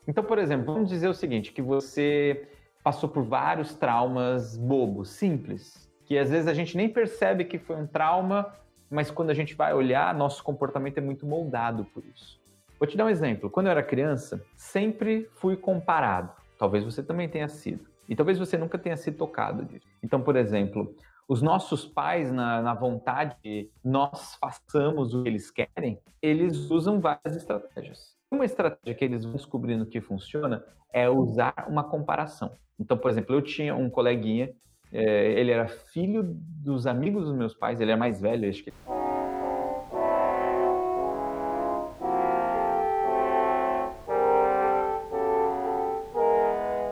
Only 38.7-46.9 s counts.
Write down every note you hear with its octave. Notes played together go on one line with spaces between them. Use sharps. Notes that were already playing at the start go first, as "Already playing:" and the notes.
C#3 F#3 B3 C#4 D#4
C4 D4
B2 F#3 A3 C4 D4 E4
E4 F#4
C#3 E3 G#3
D#4 F4
C3 F3 A#3 E4 F#4
G4 A4
A2 F#3 A3 C4
D3 G3 C4 G#4 A#4
G4 A4
C#3 F#3 B3 G4 A4
G4 A4
E3 G#3 B3 G#4 A#4